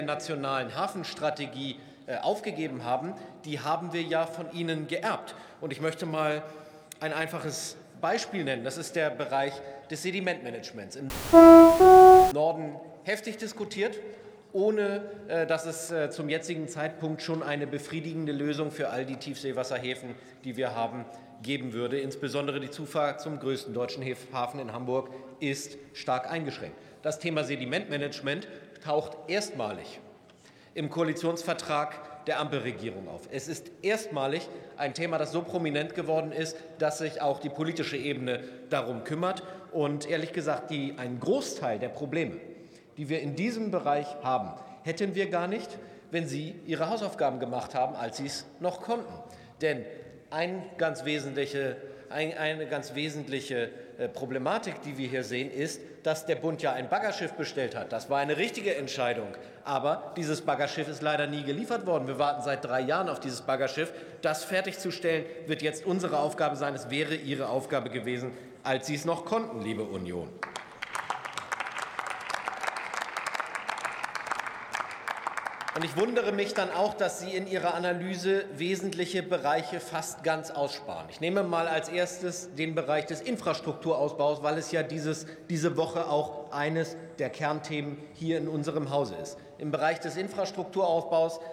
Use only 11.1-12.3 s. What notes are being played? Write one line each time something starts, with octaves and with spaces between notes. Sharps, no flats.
E4
F#4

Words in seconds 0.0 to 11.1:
nationalen Hafenstrategie äh, aufgegeben haben, die haben wir ja von Ihnen geerbt. Und ich möchte mal ein einfaches Beispiel nennen. Das ist der Bereich des Sedimentmanagements. Im